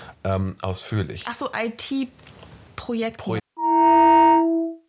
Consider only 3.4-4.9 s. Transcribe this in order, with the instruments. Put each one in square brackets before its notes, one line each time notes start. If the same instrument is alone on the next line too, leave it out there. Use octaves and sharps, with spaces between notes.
[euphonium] E4 [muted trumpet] A#5